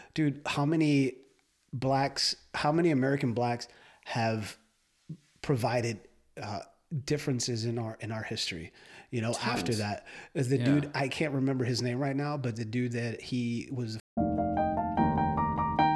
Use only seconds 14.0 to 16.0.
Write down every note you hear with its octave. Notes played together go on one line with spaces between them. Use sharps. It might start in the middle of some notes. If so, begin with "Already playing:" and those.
F1 D#2 D#3 D5 F5
D5 F5
D#5 G5
F5 A5
F1 D#2 D#3 G5 A#5
G5 A#5
A#5 D6
A#5 D6
D#3 G5 A#5